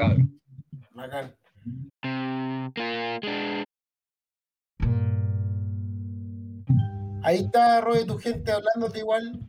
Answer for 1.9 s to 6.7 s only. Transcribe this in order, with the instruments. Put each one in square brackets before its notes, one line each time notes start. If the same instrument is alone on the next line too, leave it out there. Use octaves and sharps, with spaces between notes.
[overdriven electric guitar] C3
A#3 F4
G#3 D4
[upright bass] G2 A#2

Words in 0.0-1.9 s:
cabrón. bacán.